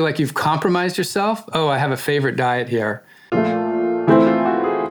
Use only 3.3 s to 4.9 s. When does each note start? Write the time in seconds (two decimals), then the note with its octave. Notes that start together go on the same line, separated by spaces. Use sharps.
3.32 A#2 F3 A3 F4
4.07 E3 A3 C4 E4
4.26 F4
4.45 F#4
4.64 G#4